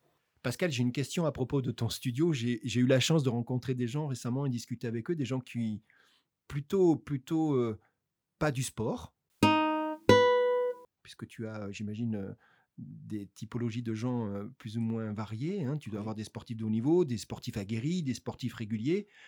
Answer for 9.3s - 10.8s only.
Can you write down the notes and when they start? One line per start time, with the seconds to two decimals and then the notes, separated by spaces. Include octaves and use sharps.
9.43 D#4
10.09 B4